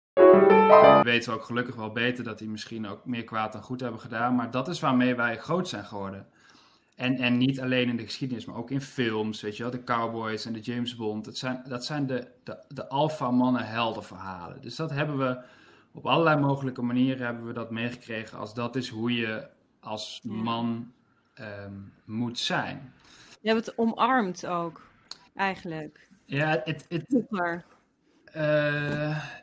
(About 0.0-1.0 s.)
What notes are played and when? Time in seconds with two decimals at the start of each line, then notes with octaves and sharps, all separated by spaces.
0.17 E4 F#4 G#4 C#5
0.33 G3
0.50 A4 D7
0.70 D#5 E5 G5 B5 C6 D#6
0.82 C#2 D5